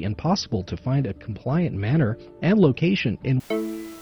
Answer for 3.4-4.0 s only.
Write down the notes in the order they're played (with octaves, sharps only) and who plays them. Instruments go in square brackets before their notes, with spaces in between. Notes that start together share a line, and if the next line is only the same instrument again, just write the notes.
[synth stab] A3 [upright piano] E4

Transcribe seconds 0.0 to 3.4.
impossible to find a compliant manner and location in